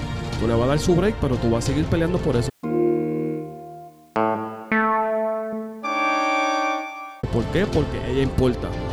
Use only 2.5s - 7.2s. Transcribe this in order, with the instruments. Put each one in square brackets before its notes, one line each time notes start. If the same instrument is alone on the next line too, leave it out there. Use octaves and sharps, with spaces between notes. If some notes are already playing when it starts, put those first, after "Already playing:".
[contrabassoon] D#2 [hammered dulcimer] F4
[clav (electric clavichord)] A2
[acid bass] A3
[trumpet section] D4 D#4 C#5 G5 D6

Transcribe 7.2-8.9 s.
¿Por qué? Porque ella importa.